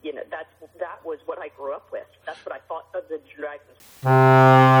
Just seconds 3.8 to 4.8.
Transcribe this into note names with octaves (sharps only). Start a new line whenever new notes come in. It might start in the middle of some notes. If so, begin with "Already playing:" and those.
C3